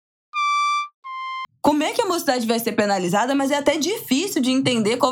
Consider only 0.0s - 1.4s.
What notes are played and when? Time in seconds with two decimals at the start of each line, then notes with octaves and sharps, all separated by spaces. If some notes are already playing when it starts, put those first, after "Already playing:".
0.36 D6
1.06 C6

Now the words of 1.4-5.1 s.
como é que a mocidade vai ser penalizada, mas é até difícil de entender qual